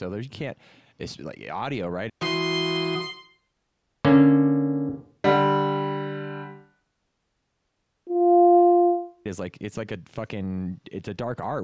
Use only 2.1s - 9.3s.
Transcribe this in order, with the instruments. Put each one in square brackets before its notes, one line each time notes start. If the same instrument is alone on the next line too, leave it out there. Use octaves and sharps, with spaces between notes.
[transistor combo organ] E3 F#4 D#6 [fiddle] C6
[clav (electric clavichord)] D3 A#3 C#4
[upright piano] D3 G3
[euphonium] F4